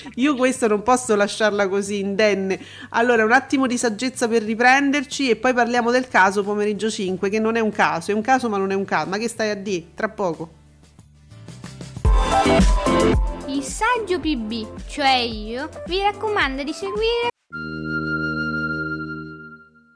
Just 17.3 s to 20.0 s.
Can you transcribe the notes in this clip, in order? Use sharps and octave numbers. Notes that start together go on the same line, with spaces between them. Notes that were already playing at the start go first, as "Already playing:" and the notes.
D#2 F6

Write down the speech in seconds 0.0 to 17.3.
io questa non posso lasciarla così indenne. Allora, un attimo di saggezza per riprenderci e poi parliamo del caso pomeriggio 5, che non è un caso, è un caso ma non è un caso. Ma che stai a dire? Tra poco. Il saggio PB, cioè io, vi raccomando di seguire